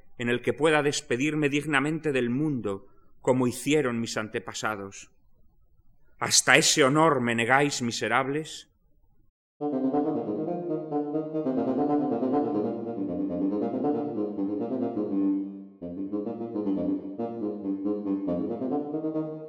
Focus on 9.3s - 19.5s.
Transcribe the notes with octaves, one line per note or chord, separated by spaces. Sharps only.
D3
C3
C3
D3
D#3
A#2
G#2
D#3
F3
D#3
D3
D#3
D#3
C3
A#2
C3
D3
D3
C3
A#2
C3
D3
A#2
G#2
A#2
A#2
G2
F2
G2
F2
G2
G#2
A#2
C3
D3
A#2
G#2
G2
G#2
A#2
C3
A#2
G#2
G2
F2
G2
G#2
A#2
A#2
G#2
G2
F2
G2
A#2
G#2
G2
G#2
G2
F2
G#2
A#2
C3
D3
D#3
D#3
D#3